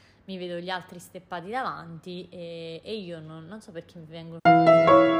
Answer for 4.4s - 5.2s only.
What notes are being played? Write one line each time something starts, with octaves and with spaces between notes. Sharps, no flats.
E3 F5
E5
E4 C#5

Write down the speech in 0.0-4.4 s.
mi vedo gli altri steppati davanti e, e io non, non, so perché mi vengono